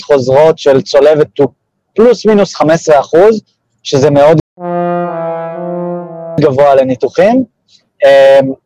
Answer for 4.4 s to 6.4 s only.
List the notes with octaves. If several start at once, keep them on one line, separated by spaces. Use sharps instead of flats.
F3
E3
F3
E3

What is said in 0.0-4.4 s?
חוזרות של צולבת הוא פלוס מינוס 15 אחוז, שזה מאוד